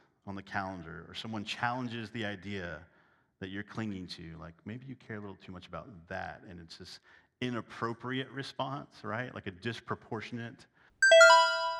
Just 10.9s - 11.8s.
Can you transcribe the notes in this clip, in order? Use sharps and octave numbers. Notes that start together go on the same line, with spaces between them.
G6
E5
F6
B5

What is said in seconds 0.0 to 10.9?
on the calendar, or someone challenges the idea that you're clinging to, like maybe you care a little too much about that, and it's this inappropriate response, right? Like a disproportionate